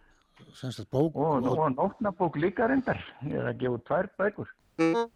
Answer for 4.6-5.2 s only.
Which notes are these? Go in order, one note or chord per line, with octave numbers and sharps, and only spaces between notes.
E3
A#3